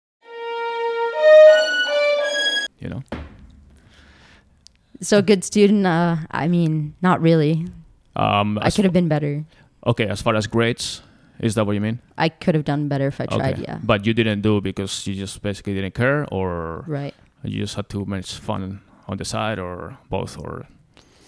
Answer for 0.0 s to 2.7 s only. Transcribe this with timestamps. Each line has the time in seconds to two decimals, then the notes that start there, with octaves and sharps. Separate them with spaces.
0.26 A#4
1.17 D#5
1.51 F#6
1.89 D5
2.23 G#6